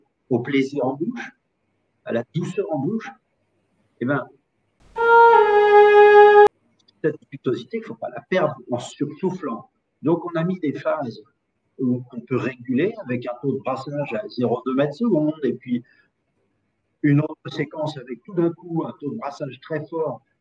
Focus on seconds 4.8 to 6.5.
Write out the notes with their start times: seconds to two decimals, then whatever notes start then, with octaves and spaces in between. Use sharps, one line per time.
4.99 A#4
5.34 G#4